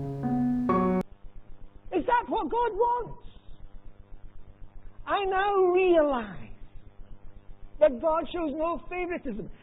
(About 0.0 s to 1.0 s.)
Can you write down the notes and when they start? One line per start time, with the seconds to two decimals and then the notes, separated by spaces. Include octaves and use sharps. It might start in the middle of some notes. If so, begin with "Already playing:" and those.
Already playing: C#3
0.23 B3
0.69 F#3 C#6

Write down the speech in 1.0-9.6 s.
Is that what God wants? I now realize that God shows no favoritism.